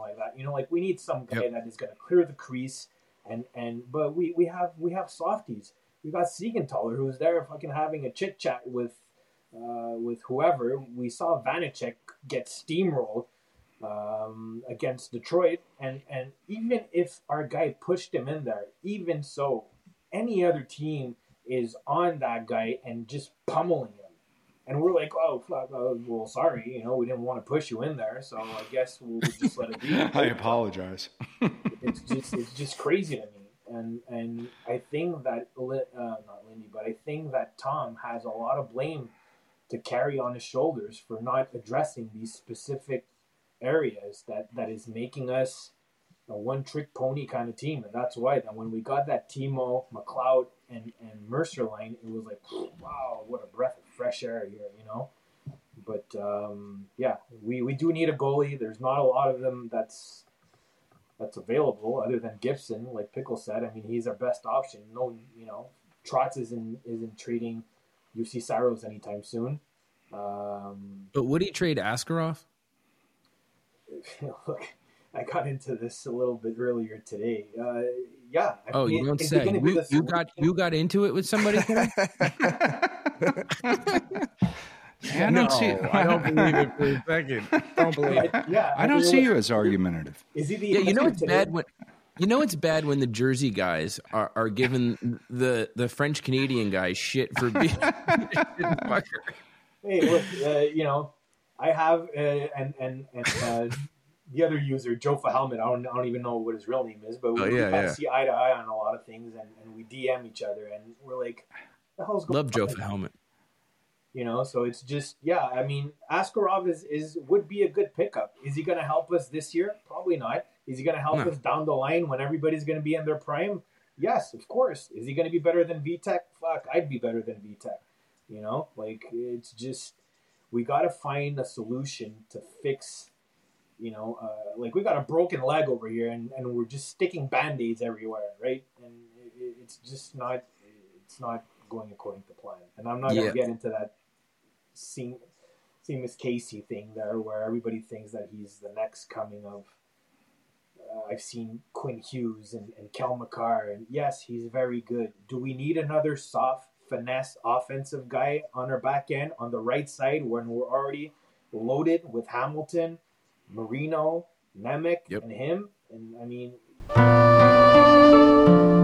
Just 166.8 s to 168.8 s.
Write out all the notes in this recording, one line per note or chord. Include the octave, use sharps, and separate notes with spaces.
A#2 B3 D5
B3 C4
D4
A4
F3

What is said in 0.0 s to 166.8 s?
like that. You know, like we need some guy Yep. that is going to clear the crease, and and but we we have we have softies. We got Siegenthaler who's there, fucking having a chit chat with uh, with whoever. We saw Vanecek get steamrolled um, against Detroit, and and even if our guy pushed him in there, even so, any other team is on that guy and just pummeling him. And we're like, oh, fuck, oh, well, sorry, you know, we didn't want to push you in there, so I guess we'll just let it be. I apologize. It's just, it's just crazy to me. and and I think that uh, not Lindy, but I think that Tom has a lot of blame to carry on his shoulders for not addressing these specific areas that that is making us a one trick pony kind of team, and that's why that when we got that Timo, McLeod, and and Mercer line, it was like, wow, what a breath of fresh air here, you know. But um, yeah, we, we do need a goalie. There's not a lot of them that's that's available other than Gibson, like Pickle said. I mean, he's our best option. No, you know, Trotz isn't isn't trading Juuse Saros anytime soon. Um, But would he trade Askarov? look, I got into this a little bit earlier today. Uh, yeah. I Oh, mean, you don't is say. You, you got you got into it with somebody. Corey? Yeah, I don't see. I don't believe it for a second. Don't believe it. yeah, I don't see you as argumentative. Is he the Yeah, you know it's bad when you know it's bad when the Jersey guys are, are giving the the French Canadian guys shit for being. hey, look, uh, you know, I have uh, and and and uh, the other user, Joe Fahelmet. I don't, I don't even know what his real name is, but we, Oh, yeah, kind yeah. of see eye to eye on a lot of things, and, and we DM each other, and we're like, "The hell's going Love Joe on?" helmet. You know, so it's just yeah. I mean, Askarov is is would be a good pickup. Is he going to help us this year? Probably not. Is he going to help No. us down the line when everybody's going to be in their prime? Yes, of course. Is he going to be better than Vitek? Fuck, I'd be better than Vitek. You know, like it's just we got to find a solution to fix. You know, uh, like we got a broken leg over here, and, and we're just sticking band aids everywhere, right? And it, it- it's just not it's not going according to plan. And I'm not Yeah. gonna get into that seam Seamus Casey thing there, where everybody thinks that he's the next coming of. Uh, I've seen Quinn Hughes and, and Cale Makar, and yes, he's very good. Do we need another soft finesse offensive guy on our back end on the right side when we're already loaded with Hamilton, Marino, Nemec, Yep. and him? And I mean,